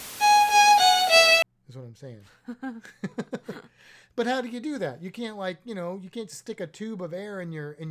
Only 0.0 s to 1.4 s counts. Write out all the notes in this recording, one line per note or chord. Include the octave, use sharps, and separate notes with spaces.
G#5
G#5
F#5
E5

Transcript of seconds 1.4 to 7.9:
is what i'm saying but how do you do that? You can't like, you know, you can't stick a tube of air in your in